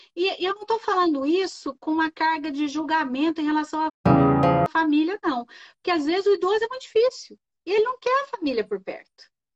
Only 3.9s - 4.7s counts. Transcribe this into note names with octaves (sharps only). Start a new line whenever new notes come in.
E2 C#3 E3 G3
F3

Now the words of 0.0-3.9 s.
E, e eu não estou falando isso com uma carga de julgamento em relação à